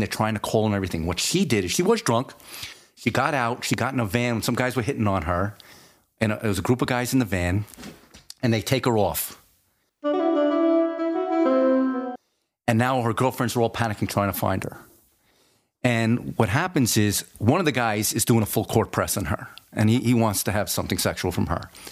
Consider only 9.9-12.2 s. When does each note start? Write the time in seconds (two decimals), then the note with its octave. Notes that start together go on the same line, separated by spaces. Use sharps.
10.04 D4
10.13 F#4
10.20 E4
10.36 D4
10.51 E4
10.99 E4
11.15 F#4
11.31 E4
11.45 C4
11.93 B3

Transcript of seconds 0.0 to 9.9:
They're trying to call and everything. What she did is she was drunk. She got out. She got in a van. Some guys were hitting on her. And it was a group of guys in the van. And they take her off.